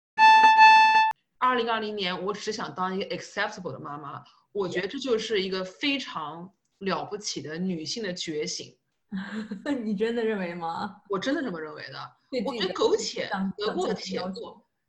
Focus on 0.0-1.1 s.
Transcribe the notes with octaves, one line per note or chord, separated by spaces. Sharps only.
A5
A5